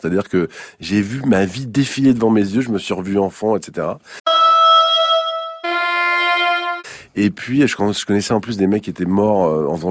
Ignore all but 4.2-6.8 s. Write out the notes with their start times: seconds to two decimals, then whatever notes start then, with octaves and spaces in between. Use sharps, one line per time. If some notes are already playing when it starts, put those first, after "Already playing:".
4.27 E5
5.64 F4